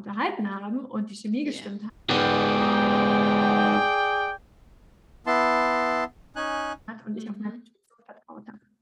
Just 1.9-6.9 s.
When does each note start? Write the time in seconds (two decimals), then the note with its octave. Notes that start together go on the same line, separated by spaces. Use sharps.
2.10 G#2 B3 G#4 D5 G5
5.27 B3 E4 A5 C6
6.36 C#4 D#4 G#5 F#6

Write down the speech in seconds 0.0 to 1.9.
unterhalten haben und die Chemie gestimmt yeah.